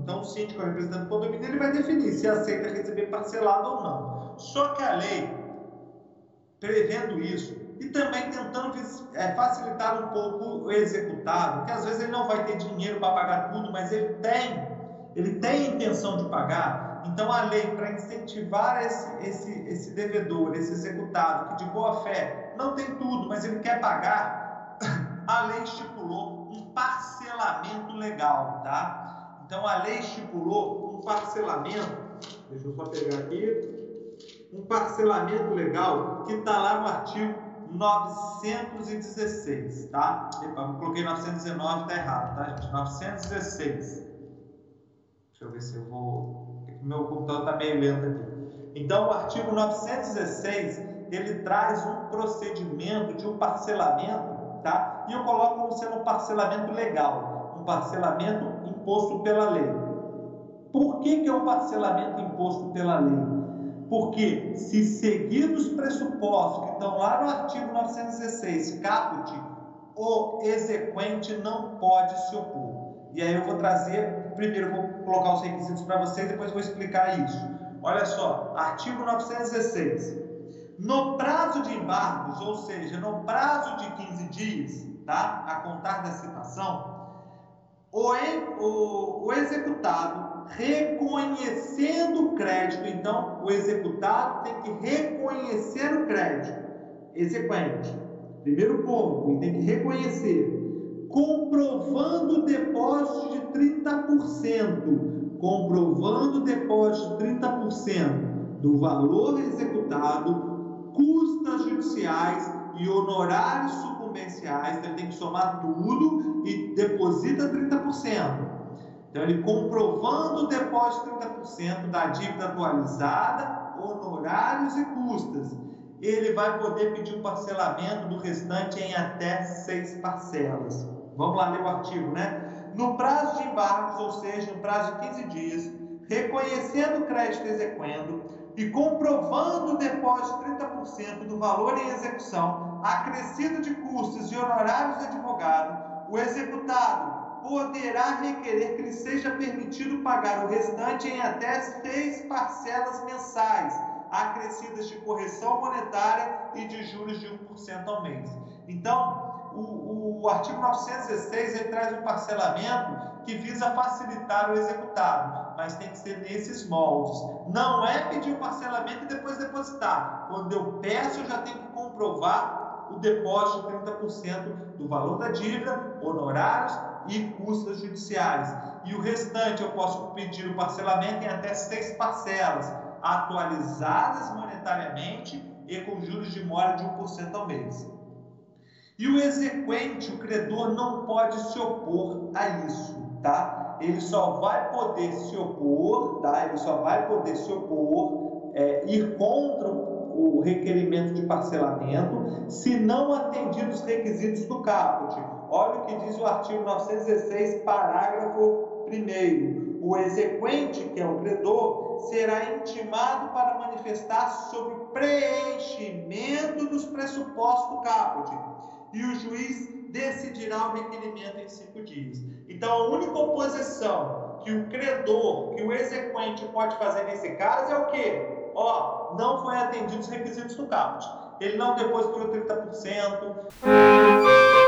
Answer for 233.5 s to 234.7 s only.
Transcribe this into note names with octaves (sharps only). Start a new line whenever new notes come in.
G#3 C4
C5 D6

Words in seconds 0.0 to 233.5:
Então, o síndico, o representante do condomínio, ele vai definir se aceita receber parcelado ou não. Só que a lei, prevendo isso, e também tentando é, facilitar um pouco o executado, que às vezes ele não vai ter dinheiro para pagar tudo, mas ele tem, ele tem a intenção de pagar, Então a lei, para incentivar esse, esse, esse devedor, esse executado, que de boa fé não tem tudo, mas ele quer pagar, a lei estipulou um parcelamento legal, tá? Então a lei estipulou um parcelamento, deixa eu só pegar aqui, um parcelamento legal que está lá no artigo 916, tá? Eu coloquei 919, está errado, tá, gente? 916. Deixa eu ver se eu vou. Meu computador está meio lento aqui. Então, o artigo 916 ele traz um procedimento de um parcelamento, tá? E eu coloco como sendo um parcelamento legal, um parcelamento imposto pela lei. Por que, que é um parcelamento imposto pela lei? Porque se seguir os pressupostos que estão lá no artigo 916, caput, o exequente não pode se opor. E aí eu vou trazer, primeiro vou colocar os requisitos para vocês, depois vou explicar isso. Olha só, artigo 916. No prazo de embargos, ou seja, no prazo de 15 dias, tá? A contar da citação, o, o, o executado reconhecendo o crédito. Então, o executado tem que reconhecer o crédito. Exequente. Primeiro ponto, ele tem que reconhecer. Comprovando o depósito de 30%. Comprovando o depósito de 30% do valor executado, custas judiciais e honorários sucumbenciais. Então, ele tem que somar tudo e deposita 30%. Então, ele comprovando o depósito de 30% da dívida atualizada, honorários e custas, ele vai poder pedir o um parcelamento do restante em até seis parcelas. Vamos lá ler o artigo, né? No prazo de embargos, ou seja, no prazo de 15 dias, reconhecendo o crédito exequendo e comprovando o depósito de 30% do valor em execução, acrescido de custos e honorários de advogado, o executado poderá requerer que lhe seja permitido pagar o restante em até seis parcelas mensais, acrescidas de correção monetária e de juros de 1% ao mês. Então, o, o artigo 916 ele traz um parcelamento que visa facilitar o executado, mas tem que ser nesses moldes. Não é pedir o parcelamento e depois depositar. Quando eu peço, eu já tenho que comprovar o depósito de 30% do valor da dívida, honorários e custas judiciais. E o restante eu posso pedir o parcelamento em até seis parcelas, atualizadas monetariamente e com juros de mora de 1% ao mês. E o exequente, o credor, não pode se opor a isso, tá? Ele só vai poder se opor, tá? Ele só vai poder se opor, é, ir contra o requerimento de parcelamento, se não atendidos os requisitos do caput Olha o que diz o artigo 916, parágrafo 1. O exequente, que é o credor, será intimado para manifestar sobre preenchimento dos pressupostos do caput e o juiz decidirá o requerimento em cinco dias. Então, a única oposição que o credor, que o exequente pode fazer nesse caso é o quê? Ó, não foi atendido os requisitos do caput ele não depositou 30%,